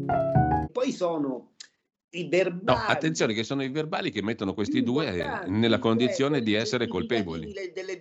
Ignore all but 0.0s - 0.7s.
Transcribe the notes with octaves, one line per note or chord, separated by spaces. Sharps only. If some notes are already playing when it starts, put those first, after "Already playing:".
Already playing: C#3 F3
F5
E5
D#2 F#5
G#5